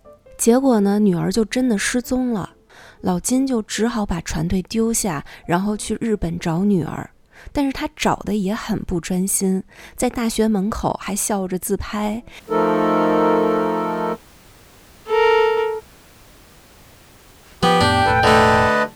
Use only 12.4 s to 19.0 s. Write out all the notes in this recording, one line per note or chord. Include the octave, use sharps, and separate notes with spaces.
F3 A3 D#4 A4 A#4
A4 A#4
F3 B3 G4 G5
F2 A2 B3 D4
E1 A2 A4 B4
D3 A3 B4 D#5 A5